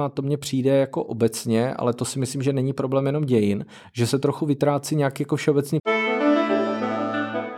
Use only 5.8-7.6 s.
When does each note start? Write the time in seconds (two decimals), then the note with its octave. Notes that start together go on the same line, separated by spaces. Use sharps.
5.85 A3 E4 A4
6.07 B3
6.17 A3 D4
6.35 E4
6.48 A2 D4 G4
6.65 D4
6.80 A2 B3
6.90 E4
6.96 D4
7.12 A3 D4
7.33 B3 E4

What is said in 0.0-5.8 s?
a to mně přijde jako obecně, ale to si myslím, že není problém jenom dějin, že se trochu vytrácí nějaký jako všeobecný